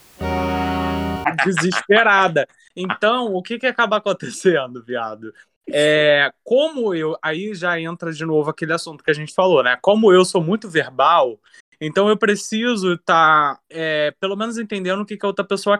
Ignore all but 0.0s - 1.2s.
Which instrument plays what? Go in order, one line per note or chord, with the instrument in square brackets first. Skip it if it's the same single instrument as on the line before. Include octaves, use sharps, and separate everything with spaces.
[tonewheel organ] E2 G3 D#5 [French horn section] F#3 C#4 [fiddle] F#4 A#4